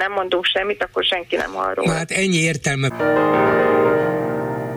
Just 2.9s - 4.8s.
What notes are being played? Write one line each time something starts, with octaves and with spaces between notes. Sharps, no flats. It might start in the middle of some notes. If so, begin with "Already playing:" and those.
Already playing: A#1
D#3 A#4 D5
G#2 G#4 C5
A#1 G4 A#4
A#4 D5
A#1
G#4 C5
D#3 G4 A#4
C2 A#4 D5
F3
A#2
C2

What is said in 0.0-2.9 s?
nem mondunk semmit, akkor senki nem hall róla. Hát ennyi értelme